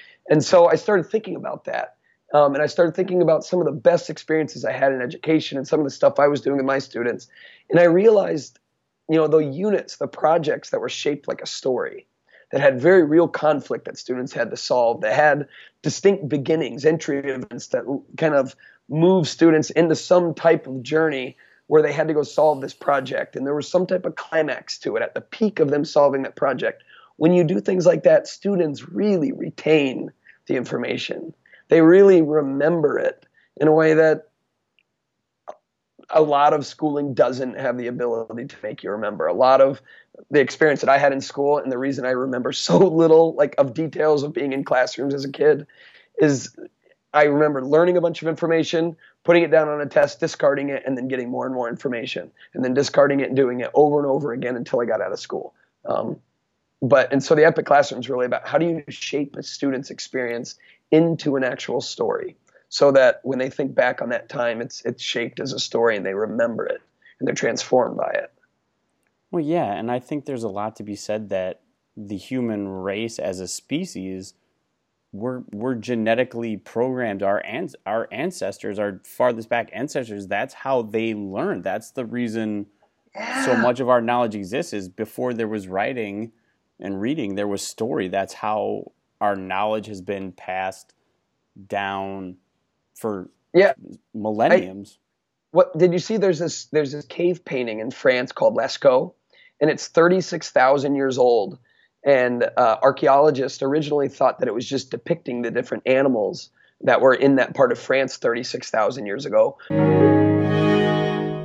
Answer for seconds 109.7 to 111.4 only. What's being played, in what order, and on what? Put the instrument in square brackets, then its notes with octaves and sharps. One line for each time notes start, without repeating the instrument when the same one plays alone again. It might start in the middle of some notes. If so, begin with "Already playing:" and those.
Already playing: [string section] G#2 D#3 F#3 C#4
[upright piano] F#4 A#4
D#4 G#4
[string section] D#3 G#3 F#4 D#5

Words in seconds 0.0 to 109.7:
And so I started thinking about that. Um, and I started thinking about some of the best experiences I had in education and some of the stuff I was doing with my students. And I realized, you know, the units, the projects that were shaped like a story that had very real conflict that students had to solve, that had distinct beginnings, entry events that kind of move students into some type of journey where they had to go solve this project. And there was some type of climax to it at the peak of them solving that project. When you do things like that, students really retain the information. They really remember it in a way that a lot of schooling doesn't have the ability to make you remember. A lot of the experience that I had in school and the reason I remember so little like of details of being in classrooms as a kid is I remember learning a bunch of information, putting it down on a test, discarding it, and then getting more and more information, and then discarding it and doing it over and over again until I got out of school. Um, but and so the epic classroom is really about how do you shape a student's experience into an actual story so that when they think back on that time, it's it's shaped as a story and they remember it and they're transformed by it. Well, yeah, and I think there's a lot to be said that the human race as a species we're we're genetically programmed our ans- our ancestors our farthest back ancestors that's how they learned that's the reason yeah. so much of our knowledge exists is before there was writing and reading there was story that's how our knowledge has been passed down for yeah millenniums. I, what did you see? There's this there's this cave painting in France called Lascaux, and it's 36,000 years old. And uh, archaeologists originally thought that it was just depicting the different animals that were in that part of France 36,000 years ago.